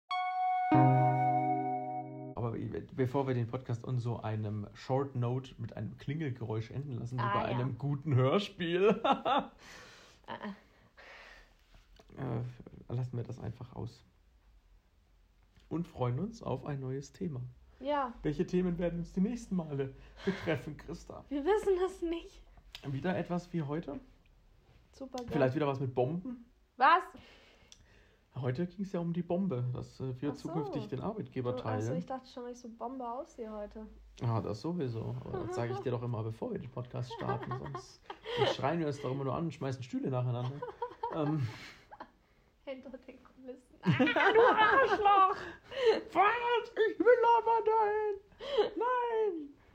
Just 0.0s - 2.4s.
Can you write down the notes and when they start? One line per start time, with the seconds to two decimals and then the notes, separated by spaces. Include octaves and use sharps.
0.11 F#5 C#6
0.72 C3 D#4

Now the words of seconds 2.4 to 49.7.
Aber bevor wir den Podcast in so einem Short Note mit einem Klingelgeräusch enden lassen, wie Ah, bei ja. einem guten Hörspiel, Ah, ah. Äh, lassen wir das einfach aus. Und freuen uns auf ein neues Thema. Ja, Welche Themen werden uns die nächsten Male betreffen, Christa? wir wissen das nicht. Wieder etwas wie heute? Super geil. Vielleicht wieder was mit Bomben? Was? Heute ging es ja um die Bombe, dass äh, wir so. zukünftig den Arbeitgeber Also teilen. ich dachte schon, dass ich so Bombe aussehe heute. Ja, das sowieso. Aber das sage ich dir doch immer, bevor wir den Podcast starten. Sonst, sonst schreien wir uns doch immer nur an und schmeißen Stühle nacheinander. ähm, Hinter den Kulissen. Ah, du Arschloch! was? Ich will aber dahin! Nein!